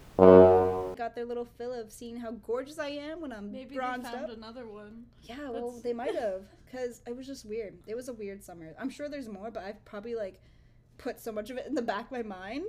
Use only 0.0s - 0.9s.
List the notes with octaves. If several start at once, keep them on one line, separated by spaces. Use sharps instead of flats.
F#2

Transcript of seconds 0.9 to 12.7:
got their little fill of seeing how gorgeous I am when I'm Maybe bronzed they found up. another one. Yeah, well, they might have, because it was just weird. It was a weird summer. I'm sure there's more, but I've probably like put so much of it in the back of my mind.